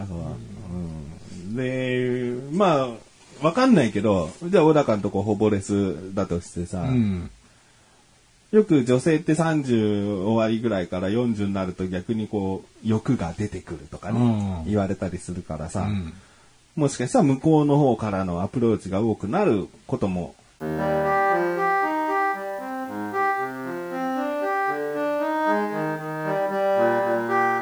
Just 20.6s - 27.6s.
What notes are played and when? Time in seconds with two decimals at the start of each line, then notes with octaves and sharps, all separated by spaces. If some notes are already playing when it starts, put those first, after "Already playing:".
Already playing: D#2
20.78 G3
21.04 G4
21.30 F3
21.56 G4
21.82 D#4
22.08 G4
22.34 G3
22.60 C4
22.87 G#2
23.12 G4
23.38 C3
23.65 F3
23.91 C4
24.16 D4
24.42 G4
24.68 D3
24.94 D4
25.20 D#4
25.46 G#3
25.72 D#3
25.99 D#3
26.25 G3
26.50 G3
26.76 A#2
27.03 A#2
27.29 G4